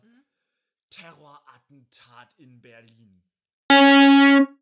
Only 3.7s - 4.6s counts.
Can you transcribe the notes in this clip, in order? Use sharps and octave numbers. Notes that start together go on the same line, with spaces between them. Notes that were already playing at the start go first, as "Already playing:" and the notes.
Already playing: C#4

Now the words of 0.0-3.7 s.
Mhm. Terrorattentat in Berlin.